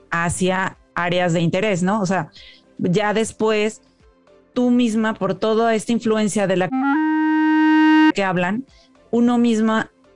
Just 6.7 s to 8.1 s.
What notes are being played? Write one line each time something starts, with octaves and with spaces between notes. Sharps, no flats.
C4
C#4
D#4